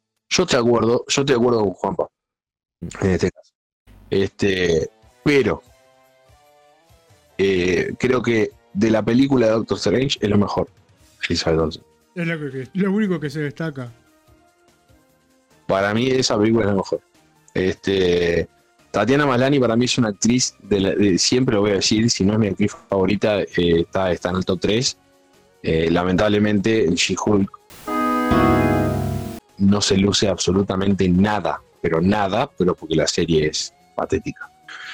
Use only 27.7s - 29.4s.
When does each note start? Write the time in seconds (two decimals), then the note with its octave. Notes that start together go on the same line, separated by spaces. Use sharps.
27.88 B3 D#4 G#4
28.31 C#2 G2 A#3 E4 F#4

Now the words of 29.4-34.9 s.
no se luce absolutamente nada, pero nada, pero porque la serie es patética.